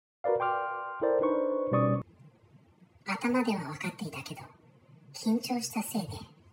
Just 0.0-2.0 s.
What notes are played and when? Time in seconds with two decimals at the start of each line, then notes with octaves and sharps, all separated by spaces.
0.24 F#4 A#4 B4 D5 F5
0.40 G5 C6 D6 F6
1.02 E4 A4 A#4 C5 D5
1.21 D4 D#4 B4 C5 C#6
1.71 B2 G3 C#4 D5 C#6 D#6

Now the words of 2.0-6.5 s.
頭では分かっていたけど緊張したせいで